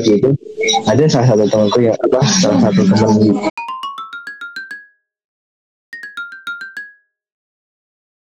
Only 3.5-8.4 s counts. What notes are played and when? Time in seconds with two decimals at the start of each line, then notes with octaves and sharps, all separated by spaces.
3.57 A#5
3.68 C6
3.83 C#6
3.98 E6
4.13 F6
4.27 G#6
4.41 F6
4.56 G6
4.71 G#6
5.93 A#6
6.03 G#6
6.17 F6
6.32 G6
6.47 F6
6.61 G6
6.77 G#6